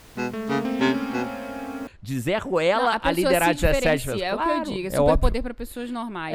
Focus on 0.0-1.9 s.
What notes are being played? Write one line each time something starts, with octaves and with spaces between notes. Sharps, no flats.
B2 G#3
A3
C#3 A#3
C4
C3 C#4
B2